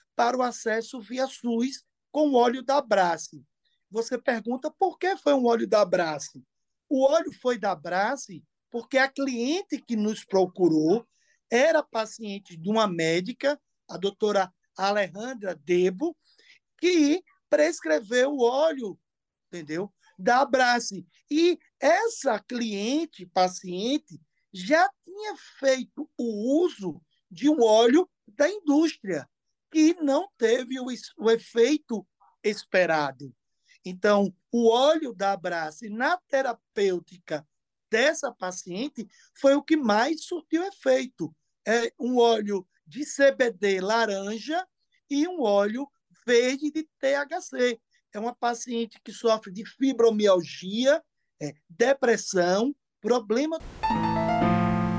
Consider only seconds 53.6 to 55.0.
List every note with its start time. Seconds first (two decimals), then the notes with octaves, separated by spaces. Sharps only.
53.83 A5
53.90 A2 A#5
53.95 E3
54.03 A5
54.16 E5
54.28 F5
54.41 A2 F3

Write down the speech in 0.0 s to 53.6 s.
para o acesso via SUS com óleo da Brace. Você pergunta por que foi um óleo da Brace? O óleo foi da Brace porque a cliente que nos procurou era paciente de uma médica, a doutora Alejandra Debo, que prescreveu o óleo, entendeu? Da Abrace. E essa cliente, paciente, já tinha feito o uso de um óleo da indústria, que não teve o, o efeito esperado. Então, o óleo da Abrace na terapêutica dessa paciente foi o que mais surtiu efeito. É um óleo de CBD laranja e um óleo verde de THC. É uma paciente que sofre de fibromialgia, é, depressão, problema